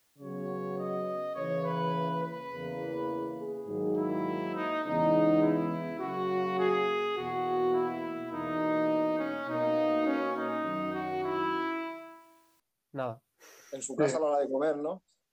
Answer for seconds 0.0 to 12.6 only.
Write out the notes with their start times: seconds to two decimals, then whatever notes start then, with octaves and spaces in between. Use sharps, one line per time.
0.19 C#3 F#3 B3 C#5
0.77 D#5
1.35 C#3 E3 A#3 C#5
1.65 B4
2.23 B4
2.52 E2 C#3 E3 A#3
3.38 G#4
3.67 G#2 D#3 F#3 A#3
3.97 E4
4.55 D#4
4.84 E2 C#3 G#3 B3 D#4
5.42 E4
6.00 C#3 F#3 A#3 F#4
6.58 G#4
7.16 E2 B2 A#3 F#4
7.74 E4
8.32 E2 B2 A#3 D#4
9.19 C#4
9.48 B2 A#3 D#4
10.07 C#4
10.36 D#4
10.64 F#2 D#3 F#3
10.94 F#4
11.23 E4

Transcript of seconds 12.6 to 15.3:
Nada. en su casa a la hora de comer, ¿no?